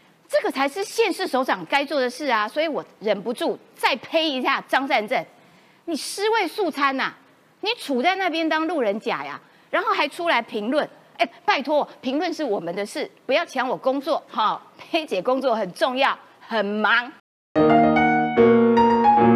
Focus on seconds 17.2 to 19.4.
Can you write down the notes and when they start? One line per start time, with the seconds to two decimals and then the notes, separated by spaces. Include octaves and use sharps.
17.56 D#3 A#3 D#5
17.70 F5
17.83 D#5
17.96 F#5
18.36 B2 A#3
18.77 A#5
18.90 A#5
19.04 G#5
19.17 A#2 F#3